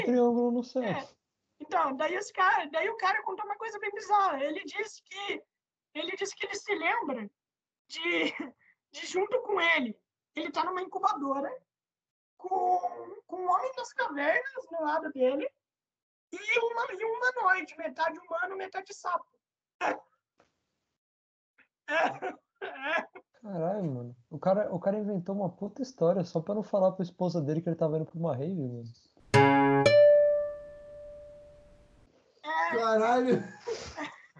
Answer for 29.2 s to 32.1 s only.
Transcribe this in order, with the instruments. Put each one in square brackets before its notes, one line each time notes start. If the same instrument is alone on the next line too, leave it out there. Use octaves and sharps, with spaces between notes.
[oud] C#3
D5